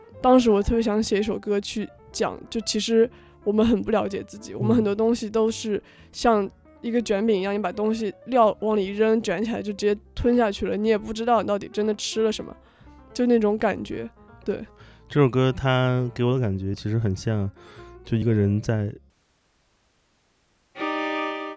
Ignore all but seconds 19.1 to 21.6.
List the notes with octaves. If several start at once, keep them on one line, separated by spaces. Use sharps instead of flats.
D#4 G4 D5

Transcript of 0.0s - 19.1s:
当时我特别想写一首歌去讲，就其实我们很不了解自己，我们嗯很多东西都是像一个卷饼一样，你把东西料往里一扔，卷起来就直接吞下去了，你也不知道你到底真的吃了什么，就那种感觉。对，这首歌它给我的感觉其实很像，就一个人在